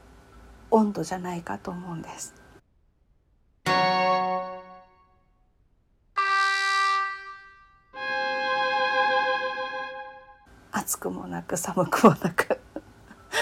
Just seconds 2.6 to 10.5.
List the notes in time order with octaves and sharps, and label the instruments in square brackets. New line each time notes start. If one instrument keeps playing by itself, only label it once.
[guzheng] F#3 [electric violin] C#5 C#6
[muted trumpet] G4 [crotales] D6
[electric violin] C5 G#5